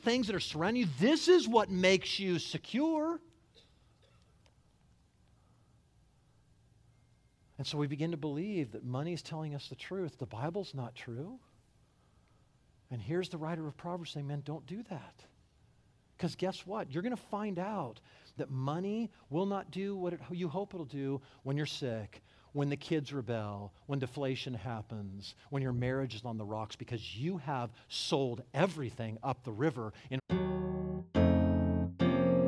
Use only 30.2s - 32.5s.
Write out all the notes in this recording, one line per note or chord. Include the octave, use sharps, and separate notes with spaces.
D#2 D#3 F#3
F2 C#3 A3 D#4
F2 C3 F3 A#3 C#4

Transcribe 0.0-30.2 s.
things that are surrounding you. This is what makes you secure. And so we begin to believe that money is telling us the truth. The Bible's not true. And here's the writer of Proverbs saying, man, don't do that. Because guess what? You're going to find out that money will not do what it, you hope it'll do when you're sick, when the kids rebel, when deflation happens, when your marriage is on the rocks, because you have sold everything up the river in